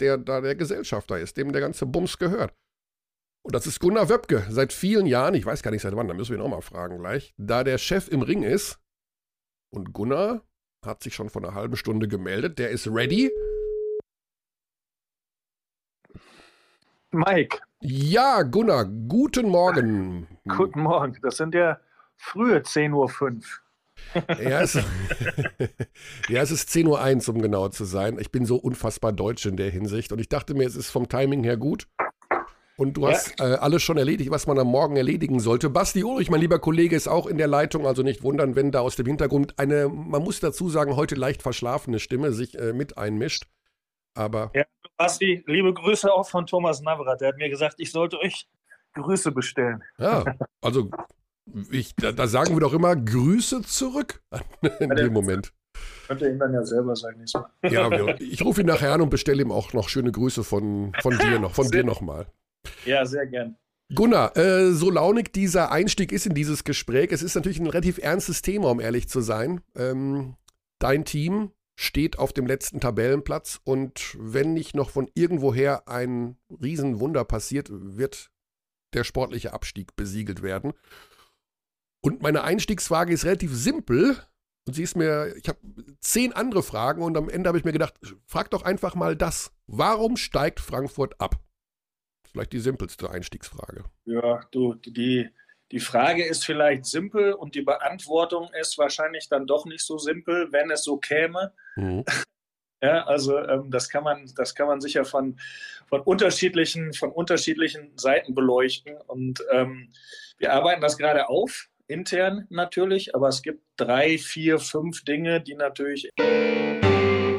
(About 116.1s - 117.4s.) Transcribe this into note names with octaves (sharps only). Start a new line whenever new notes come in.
A3 D4 A#4 B4
G2 G#3 C4 G4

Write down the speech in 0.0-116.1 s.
der da der Gesellschafter ist, dem der ganze Bums gehört. Und das ist Gunnar Wöbke. Seit vielen Jahren, ich weiß gar nicht seit wann, da müssen wir ihn auch mal fragen gleich, da der Chef im Ring ist. Und Gunnar hat sich schon vor einer halben Stunde gemeldet. Der ist ready. Mike. Ja, Gunnar, guten Morgen. Guten Morgen. Das sind ja frühe 10.05 Uhr. Ja, es, ja, es ist 10.01 Uhr, um genau zu sein. Ich bin so unfassbar deutsch in der Hinsicht und ich dachte mir, es ist vom Timing her gut. Und du ja. hast äh, alles schon erledigt, was man am Morgen erledigen sollte. Basti Ulrich, mein lieber Kollege, ist auch in der Leitung, also nicht wundern, wenn da aus dem Hintergrund eine, man muss dazu sagen, heute leicht verschlafene Stimme sich äh, mit einmischt. Aber. Ja, Basti, liebe Grüße auch von Thomas Navrat. Der hat mir gesagt, ich sollte euch Grüße bestellen. Ja, also ich, da, da sagen wir doch immer Grüße zurück in dem Moment. Könnte ihm dann ja selber sagen nächstes Mal. Ja, ich rufe ihn nachher an und bestelle ihm auch noch schöne Grüße von, von dir noch, von dir nochmal. Ja, sehr gern. Gunnar, äh, so launig dieser Einstieg ist in dieses Gespräch, es ist natürlich ein relativ ernstes Thema, um ehrlich zu sein. Ähm, dein Team steht auf dem letzten Tabellenplatz und wenn nicht noch von irgendwoher ein Riesenwunder passiert, wird der sportliche Abstieg besiegelt werden. Und meine Einstiegsfrage ist relativ simpel. Und sie ist mir, ich habe zehn andere Fragen und am Ende habe ich mir gedacht, frag doch einfach mal das. Warum steigt Frankfurt ab? Vielleicht die simpelste Einstiegsfrage. Ja, du, die, die Frage ist vielleicht simpel und die Beantwortung ist wahrscheinlich dann doch nicht so simpel, wenn es so käme. Mhm. Ja, also ähm, das kann man, das kann man sicher von, von unterschiedlichen, von unterschiedlichen Seiten beleuchten. Und ähm, wir arbeiten das gerade auf, intern natürlich, aber es gibt drei, vier, fünf Dinge, die natürlich